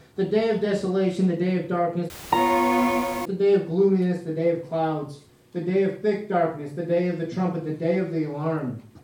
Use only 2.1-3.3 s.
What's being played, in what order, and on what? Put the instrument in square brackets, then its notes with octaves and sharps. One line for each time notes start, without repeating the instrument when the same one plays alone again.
[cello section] B3 F4 C#5 [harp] A#5